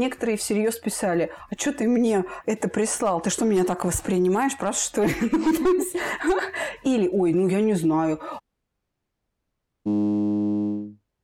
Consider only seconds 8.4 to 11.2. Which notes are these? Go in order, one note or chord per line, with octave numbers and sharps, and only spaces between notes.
G#2